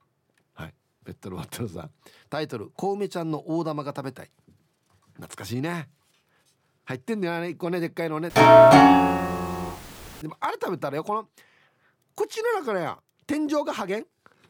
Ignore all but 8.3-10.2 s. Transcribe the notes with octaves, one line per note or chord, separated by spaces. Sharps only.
B2 A3 C#4 D#4
F2 F#3 C#4 F#5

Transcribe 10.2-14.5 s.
でもあれ食べたらよこの口の中ね天井がハゲん